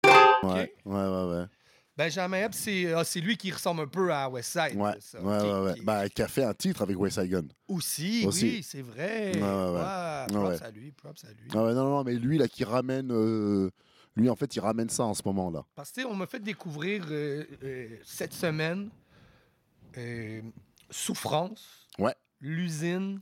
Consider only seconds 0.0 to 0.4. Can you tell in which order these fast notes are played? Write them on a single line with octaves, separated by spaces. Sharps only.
G4 C5 A5 G#4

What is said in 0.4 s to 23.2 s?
Ouais, ouais, ouais, ouais. Benjamin Epps, c'est ah, c'est lui qui ressemble un peu à Westside. Ouais, ça. ouais, Ok, ouais, ouais. ok. Bah, qui a fait un titre avec West Side Gun. Aussi, Aussi. oui, c'est vrai. Ouais, ouais, ouais. Ouais, props à lui, props à lui. Ah ouais, non, non, mais lui, là, qui ramène. euh, Lui, en fait, il ramène ça en ce moment, là. Parce que, on m'a fait découvrir euh, euh, cette semaine euh, Souffrance, Ouais, l'usine.